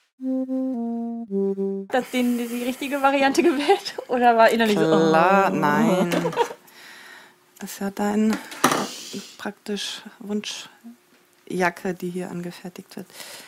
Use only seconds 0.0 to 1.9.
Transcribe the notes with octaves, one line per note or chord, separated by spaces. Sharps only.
C4
C4
A#3
G3
G3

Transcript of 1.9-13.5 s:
das, den, die richtige Variante gewählt? Oder war innerlich Klar, so? oh. nein. Das ist ja dein praktisch Wunschjacke, die hier angefertigt wird.